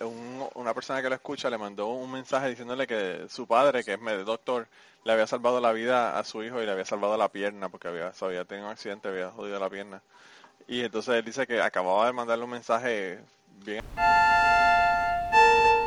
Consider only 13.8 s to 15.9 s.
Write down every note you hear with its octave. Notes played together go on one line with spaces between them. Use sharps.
F5 A5
A#4 A5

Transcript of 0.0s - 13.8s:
un- una persona que lo escucha le mandó un mensaje diciéndole que su padre, que es doctor, le había salvado la vida a su hijo y le había salvado la pierna porque había, había tenido un accidente, había jodido la pierna. Y entonces él dice que acababa de mandarle un mensaje bien